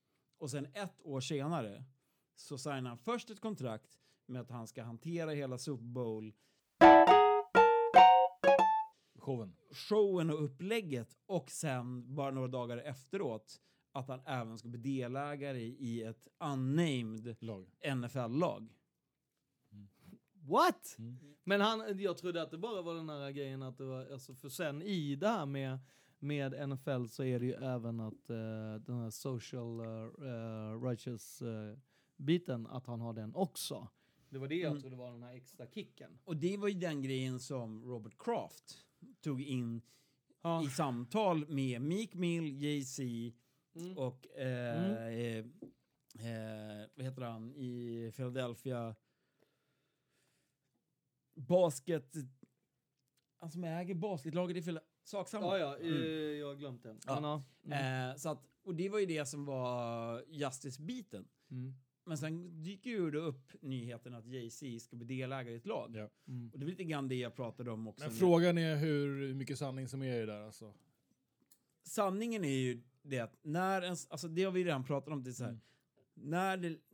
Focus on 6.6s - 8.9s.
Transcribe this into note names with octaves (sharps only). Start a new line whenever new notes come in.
E4 D5 F#5 A5
G#4 F#5 A#5
A#4 A5
C5 F#5 A#5
C#5 G#5
A5